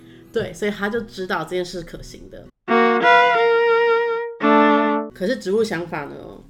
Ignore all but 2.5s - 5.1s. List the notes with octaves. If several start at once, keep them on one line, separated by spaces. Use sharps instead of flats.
A#3 F#4
B4 F5
A#4
A3 D4